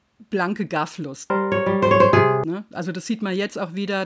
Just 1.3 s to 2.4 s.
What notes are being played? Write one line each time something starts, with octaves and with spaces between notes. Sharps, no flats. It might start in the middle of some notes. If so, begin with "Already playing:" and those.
Already playing: G3 A#4 C5
C#5
G3
C5
C#5
C5
C3 G#4